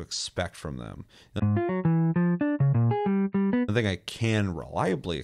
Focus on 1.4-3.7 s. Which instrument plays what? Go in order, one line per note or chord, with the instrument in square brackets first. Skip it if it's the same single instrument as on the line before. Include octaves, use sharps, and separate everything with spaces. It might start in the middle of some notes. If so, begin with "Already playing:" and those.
[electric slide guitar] G#2
F4
F#3
E3
F3
D4
C#3
A#2
G#4
G3
G3
B3